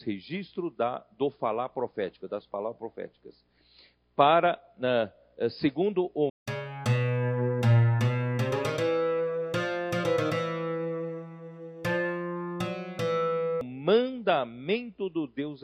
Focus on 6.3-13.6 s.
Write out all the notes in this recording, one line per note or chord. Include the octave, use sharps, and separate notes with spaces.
C#3
B2
A#2
B2
C3
C#3
D#3
E3
F3
F3
E3
D#3
E3
F3
F#3
E3